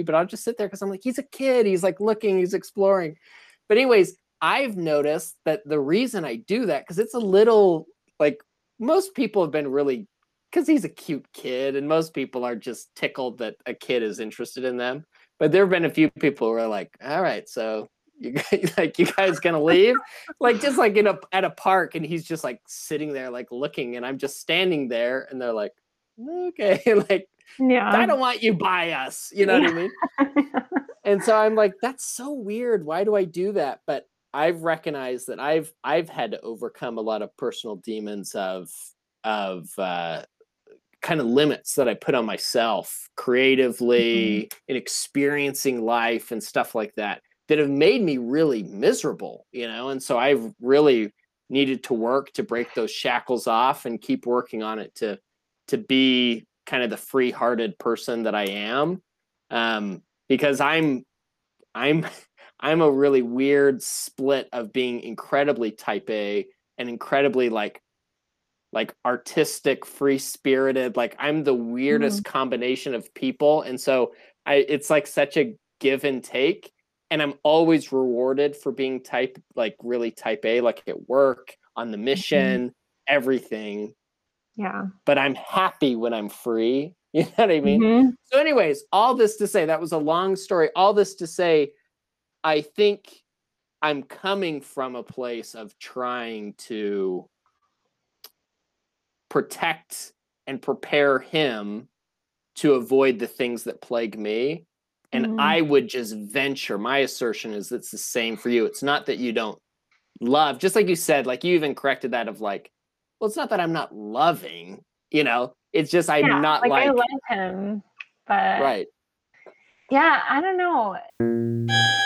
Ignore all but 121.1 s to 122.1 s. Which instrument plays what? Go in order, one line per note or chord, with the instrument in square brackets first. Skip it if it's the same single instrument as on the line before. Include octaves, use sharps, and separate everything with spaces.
[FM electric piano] A#2
[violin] G5 G#6